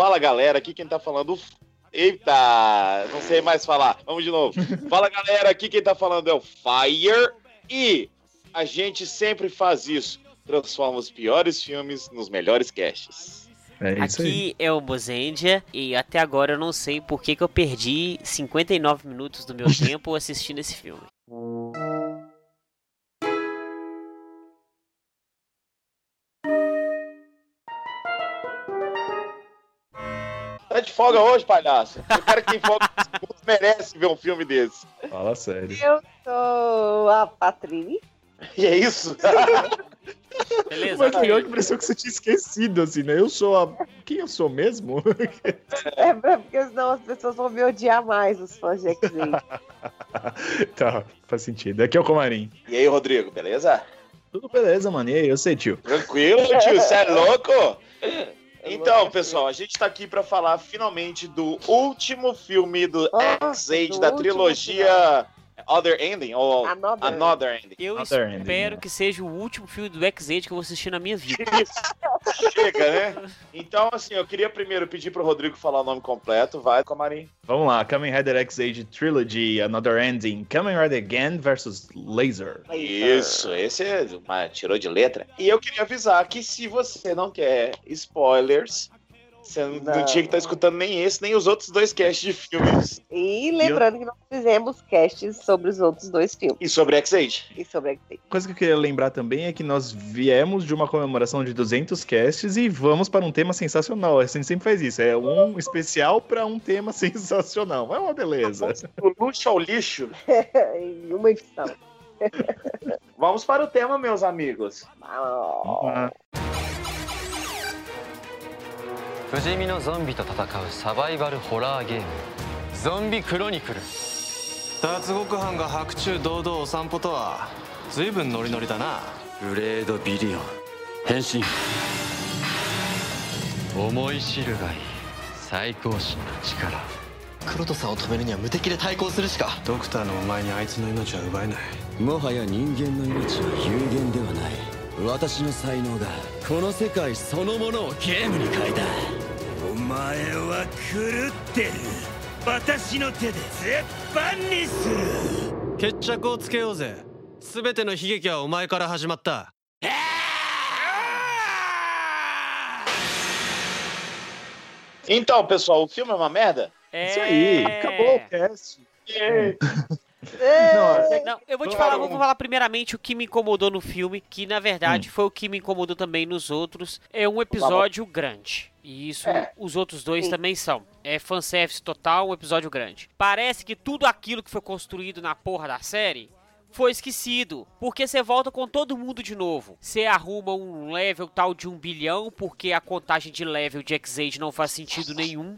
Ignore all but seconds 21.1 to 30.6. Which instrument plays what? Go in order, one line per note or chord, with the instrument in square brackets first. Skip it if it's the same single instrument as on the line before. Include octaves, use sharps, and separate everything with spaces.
[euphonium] A#2
[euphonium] D#3 [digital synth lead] E5
[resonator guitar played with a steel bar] E4 G#4 B4
[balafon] D4 G4 [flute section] D#5
[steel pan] A#5
B5
F5
E5
B4
G4
D5
A#5
G#4
[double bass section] A1 D2 [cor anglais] A3 [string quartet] C5 D#5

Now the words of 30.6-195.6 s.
Tá de folga hoje, palhaço? O cara que tem folga merece ver um filme desse. Fala sério. Eu sou a Patrini. E é isso? Beleza? Mas pior que pareceu que você tinha esquecido, assim, né? Eu sou a. Quem eu sou mesmo? É porque senão as pessoas vão me odiar mais, os fãs de X-Men. tá, faz sentido. Aqui é o Comarim. E aí, Rodrigo, beleza? Tudo beleza, mano. E aí, eu sei, tio. Tranquilo, tio, você é louco? Então, pessoal, a gente tá aqui pra falar finalmente do último filme do Nossa, do da trilogia Other Ending ou Another. Another Ending. Eu Another espero ending, que seja o último filme do X-Age que eu vou assistir na minha vida. Isso. Chega, né? Então, assim, eu queria primeiro pedir pro Rodrigo falar o nome completo. Vai, Comarim. Vamos lá, Kamen Rider X-Age Trilogy, Another Ending, Kamen Rider Again versus Laser. Isso, esse é uma, tirou de letra. E eu queria avisar que se você não quer spoilers, você não, Não. tinha que estar escutando nem esse, nem os outros dois casts de filmes. E lembrando que nós fizemos casts sobre os outros dois filmes. E sobre X-Age. E sobre X-Men. Coisa que eu queria lembrar também é que nós viemos de uma comemoração de 200 casts e vamos para um tema sensacional. A gente sempre faz isso. É um especial para um tema sensacional. É uma beleza. Do luxo ao lixo. em uma edição. Vamos para o tema, meus amigos. Ah, 不死身のゾンビと戦うサバイバルホラーゲーム。ゾンビクロニクル。脱獄犯が白昼堂々お散歩とは随分ノリノリだな。ブレードビリオン。変身。思い知るがいい。最高神の力。黒田さんを止めるには無敵で対抗するしか。ドクターのお前にあいつの命は奪えない。もはや人間の命は有限ではない。私の才能がこの世界そのものをゲームに変えた。お前は狂ってる私の手で絶版にする決着をつけようぜ全ての悲劇はお前から始まった Então, pessoal, o filme é uma merda? É... Isso aí, acabou o cast. Não, eu vou te falar, vou falar primeiramente o que me incomodou no filme, que na verdade foi o que me incomodou também nos outros. É um episódio grande. E isso É. os outros dois Sim. também são. É fanservice total, um episódio grande. Parece que tudo aquilo que foi construído na porra da série foi esquecido. Porque você volta com todo mundo de novo. Você arruma um level tal de um bilhão, porque a contagem de level de X-Age não faz sentido nenhum.